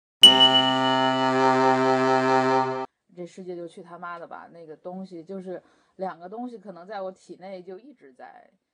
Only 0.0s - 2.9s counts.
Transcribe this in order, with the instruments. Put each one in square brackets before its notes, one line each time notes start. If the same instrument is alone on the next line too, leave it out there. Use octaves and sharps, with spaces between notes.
[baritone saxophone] C3 [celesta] F#7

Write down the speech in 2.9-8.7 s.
这世界就去他妈的吧！那个东西就是两个东西，可能在我体内就一直在